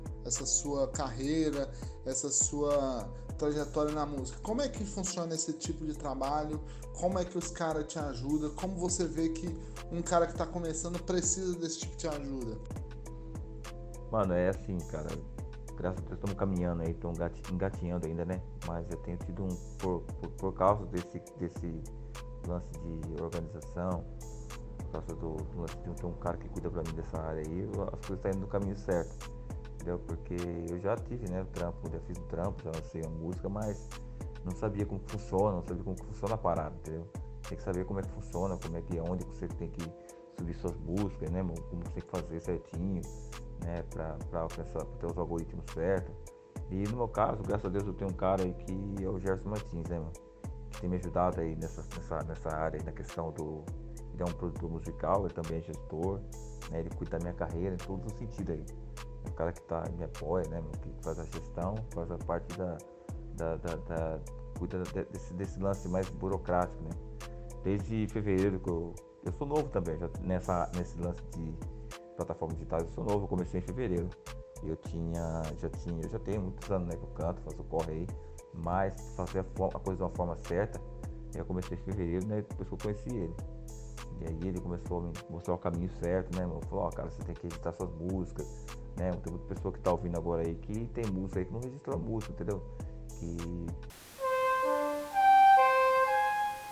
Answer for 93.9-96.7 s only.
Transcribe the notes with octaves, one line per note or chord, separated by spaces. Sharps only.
C5
D4
G5
C5
G#5